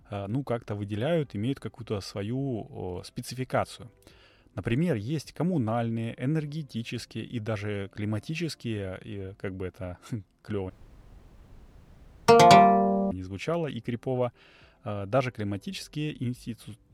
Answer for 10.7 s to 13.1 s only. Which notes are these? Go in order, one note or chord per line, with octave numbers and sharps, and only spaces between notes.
A#3
F3
G3